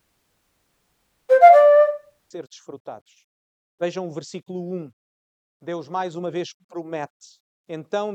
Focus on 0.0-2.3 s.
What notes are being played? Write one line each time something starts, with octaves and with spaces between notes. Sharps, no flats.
C5
F5
D5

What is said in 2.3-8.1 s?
ser desfrutados. Vejam o versículo 1. Deus mais uma vez promete. Então